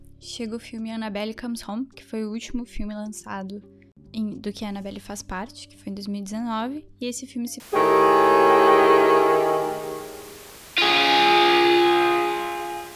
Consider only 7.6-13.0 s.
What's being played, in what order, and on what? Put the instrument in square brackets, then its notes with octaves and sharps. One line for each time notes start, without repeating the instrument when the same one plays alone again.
[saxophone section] A2 D#3 G4 G#4
[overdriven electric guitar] F4 G#4